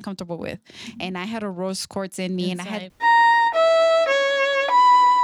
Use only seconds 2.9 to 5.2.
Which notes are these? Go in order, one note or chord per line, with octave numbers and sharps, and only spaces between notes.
A#5
E5
C#5
B5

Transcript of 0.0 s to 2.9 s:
comfortable with, and I had a rose quartz in me, and I had Inside.